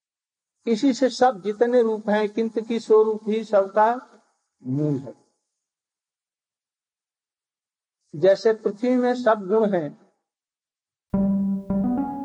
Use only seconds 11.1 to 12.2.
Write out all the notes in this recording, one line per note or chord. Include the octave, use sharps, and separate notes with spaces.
G3
G3
B3
C#4